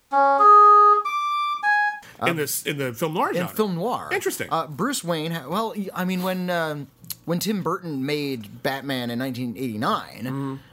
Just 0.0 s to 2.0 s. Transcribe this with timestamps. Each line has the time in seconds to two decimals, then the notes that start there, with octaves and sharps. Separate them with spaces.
0.12 C#4
0.39 G#4
1.05 D6
1.63 G#5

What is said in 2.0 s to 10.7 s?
in this in the film noir in film noir. Interesting. Uh, Bruce Wayne. Well, I mean, when um when Tim Burton made Batman in 1989, Mm-hmm.